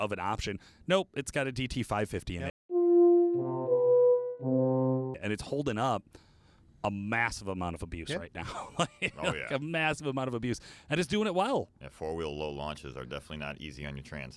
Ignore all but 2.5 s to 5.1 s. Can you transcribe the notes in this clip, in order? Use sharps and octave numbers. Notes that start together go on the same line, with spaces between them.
F4
C3
B4
C3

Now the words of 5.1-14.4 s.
it, and it's holding up a massive amount of abuse Yep. right now. like, Oh, like yeah. a massive amount of abuse, and it's doing it well. Yeah, four-wheel low launches are definitely not easy on your trans.